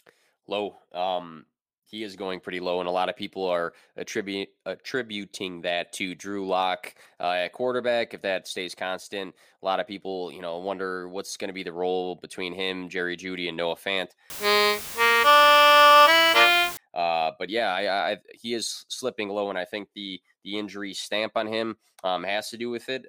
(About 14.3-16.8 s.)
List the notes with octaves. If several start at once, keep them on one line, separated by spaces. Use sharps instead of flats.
G#3
A#3
D4
E4
A#3 D4 F4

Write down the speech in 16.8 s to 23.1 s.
Uh, but yeah, I, I, he is slipping low, and I think the the injury stamp on him um, has to do with it.